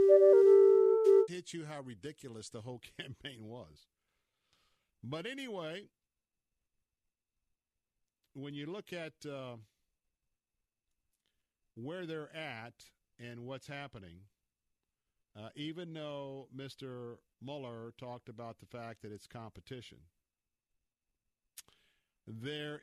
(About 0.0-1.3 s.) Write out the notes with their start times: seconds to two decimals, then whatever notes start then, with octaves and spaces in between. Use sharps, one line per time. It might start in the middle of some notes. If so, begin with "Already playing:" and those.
Already playing: G4
0.09 D5
0.20 D5
0.33 A#4
0.44 A4
1.05 G4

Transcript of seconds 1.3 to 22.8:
hit you how ridiculous the whole campaign was? But anyway, when you look at uh, where they're at and what's happening, uh, even though Mr. Moeller talked about the fact that it's competition. There